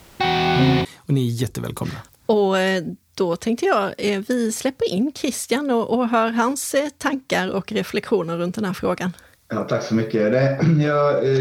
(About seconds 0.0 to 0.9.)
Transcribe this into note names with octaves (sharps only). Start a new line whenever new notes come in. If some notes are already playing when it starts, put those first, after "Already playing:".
E2 F#4 G5
C#3 C4